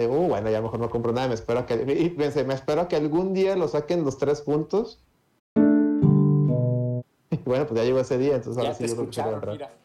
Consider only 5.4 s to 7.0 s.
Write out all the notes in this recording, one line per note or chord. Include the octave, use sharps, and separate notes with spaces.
A3 D4
D3 G3
B2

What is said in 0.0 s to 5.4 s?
Digo, uh, bueno, ya mejor no compro nada. Me espero que, y pensé, me espero que algún día lo saquen los tres juntos.